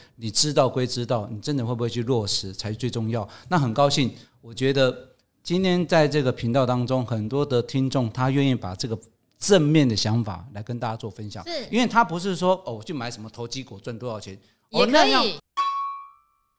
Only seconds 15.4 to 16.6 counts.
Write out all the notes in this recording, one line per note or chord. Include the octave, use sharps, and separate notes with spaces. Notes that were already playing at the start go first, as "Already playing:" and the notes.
C#6 D6 E6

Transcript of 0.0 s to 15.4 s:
你知道归知道，你真的会不会去落实才是最重要。那很高兴。我觉得今天在这个频道当中，很多的听众他愿意把这个正面的想法来跟大家做分享，是因为他不是说哦，我去买什么投机股赚多少钱，也可以。